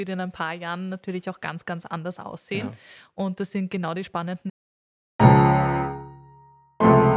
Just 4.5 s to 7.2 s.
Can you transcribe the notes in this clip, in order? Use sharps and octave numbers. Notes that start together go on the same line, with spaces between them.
C#2 C#3 F3 A#5
C#2 C3 F3 A3 C6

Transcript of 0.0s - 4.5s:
wird in ein paar Jahren natürlich auch ganz, ganz anders aussehen. Ja. Und das sind genau die spannenden